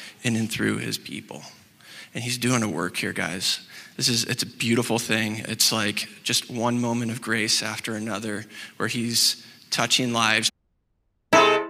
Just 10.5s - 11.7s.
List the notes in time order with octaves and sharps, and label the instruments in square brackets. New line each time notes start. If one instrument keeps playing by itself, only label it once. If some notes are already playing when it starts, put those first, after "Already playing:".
[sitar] C3 G#3 A4 [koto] E4